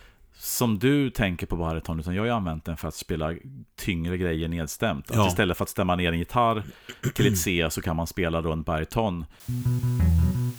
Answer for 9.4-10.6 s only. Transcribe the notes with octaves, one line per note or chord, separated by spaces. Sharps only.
B2
B2
B2
E2 F#3
B2
F#3
B2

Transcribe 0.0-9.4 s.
som du tänker på bariton, utan jag har ju använt den för att spela tyngre grejer nedstämt. Ja. Istället för att stämma ner en gitarr till ett C så kan man spela då en bariton